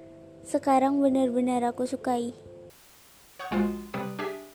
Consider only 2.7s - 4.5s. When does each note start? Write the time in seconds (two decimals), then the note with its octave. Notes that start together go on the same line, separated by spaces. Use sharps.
3.39 C#5 F#5 C#6 D#6 G6
3.51 A#1 G#3 F4 F#4 C5 C7
3.94 C3 G3 B4 D#6 D7
4.19 D4 G4 G#4 E5 G#5 B6